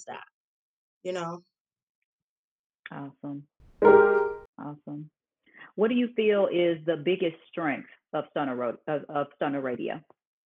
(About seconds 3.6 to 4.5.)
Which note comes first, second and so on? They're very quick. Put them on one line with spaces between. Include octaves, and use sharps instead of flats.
G#3 A#4 G4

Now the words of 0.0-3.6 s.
stop, you know? Awesome.